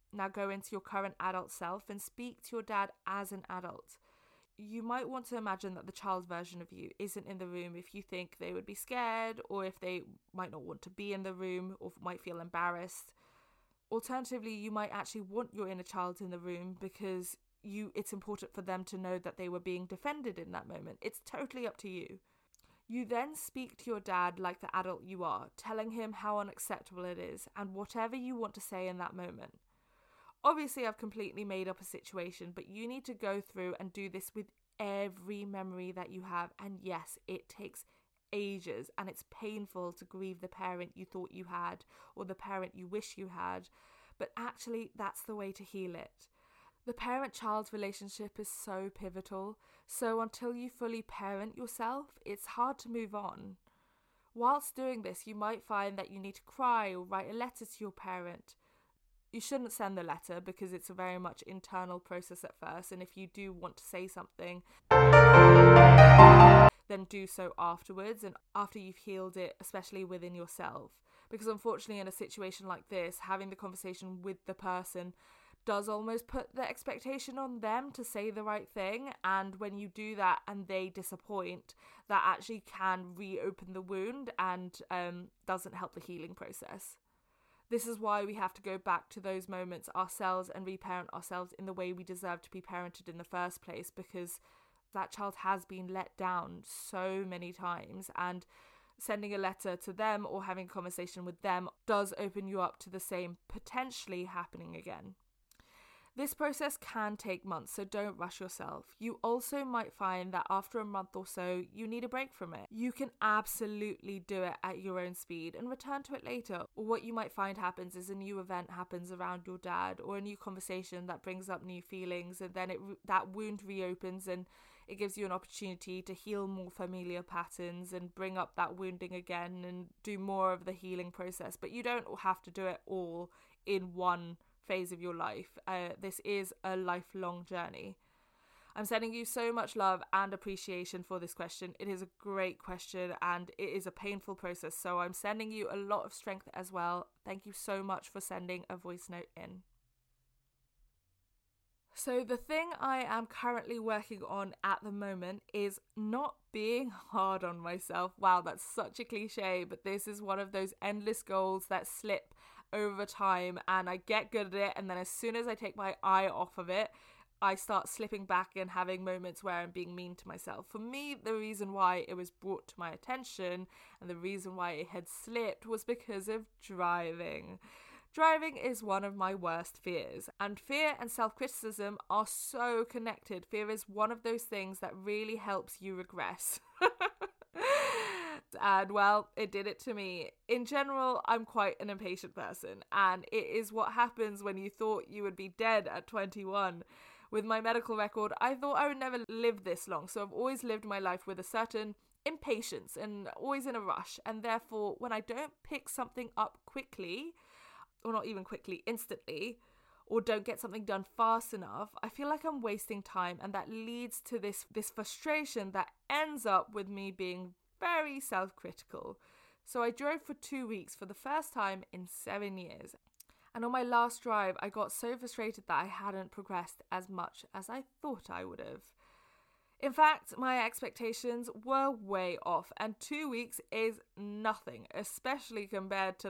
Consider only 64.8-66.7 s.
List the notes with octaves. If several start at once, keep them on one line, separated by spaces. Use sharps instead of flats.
C2 A4 C5
A#4 D5
C3 F3 A4 C5
A#4 D5
C2 D5 F5
D#5 G5
A#2 G3 A5 C6
F5 A5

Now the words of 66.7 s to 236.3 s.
then do so afterwards and after you've healed it especially within yourself. Because unfortunately in a situation like this having the conversation with the person does almost put the expectation on them to say the right thing and when you do that and they disappoint that actually can reopen the wound and um, doesn't help the healing process this is why we have to go back to those moments ourselves and reparent ourselves in the way we deserve to be parented in the first place because that child has been let down so many times and sending a letter to them or having a conversation with them does open you up to the same potentially happening again. This process can take months, so don't rush yourself. You also might find that after a month or so, you need a break from it. You can absolutely do it at your own speed and return to it later. Or what you might find happens is a new event happens around your dad or a new conversation that brings up new feelings and then it that wound reopens and it gives you an opportunity to heal more familiar patterns and bring up that wounding again and do more of the healing process. But you don't have to do it all in one phase of your life. Uh, this is a lifelong journey. I'm sending you so much love and appreciation for this question. It is a great question and it is a painful process. So I'm sending you a lot of strength as well. Thank you so much for sending a voice note in. So, the thing I am currently working on at the moment is not being hard on myself. Wow, that's such a cliche, but this is one of those endless goals that slip over time and I get good at it. And then, as soon as I take my eye off of it, I start slipping back and having moments where I'm being mean to myself. For me, the reason why it was brought to my attention and the reason why it had slipped was because of driving. Driving is one of my worst fears, and fear and self criticism are so connected. Fear is one of those things that really helps you regress. and well, it did it to me. In general, I'm quite an impatient person, and it is what happens when you thought you would be dead at 21. With my medical record, I thought I would never live this long, so I've always lived my life with a certain impatience and always in a rush, and therefore, when I don't pick something up quickly, or not even quickly, instantly, or don't get something done fast enough, I feel like I'm wasting time and that leads to this this frustration that ends up with me being very self-critical. So I drove for 2 weeks for the first time in 7 years. And on my last drive, I got so frustrated that I hadn't progressed as much as I thought I would have. In fact, my expectations were way off, and two weeks is nothing, especially compared to